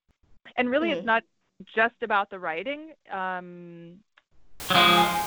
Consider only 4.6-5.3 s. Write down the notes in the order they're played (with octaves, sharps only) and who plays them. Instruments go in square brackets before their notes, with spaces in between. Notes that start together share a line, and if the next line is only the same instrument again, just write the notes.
[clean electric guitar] F#3
[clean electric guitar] F3 G#3 [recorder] F5
[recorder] G#5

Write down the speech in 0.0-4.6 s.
and really, mm-hmm. it's not just about the writing. Um,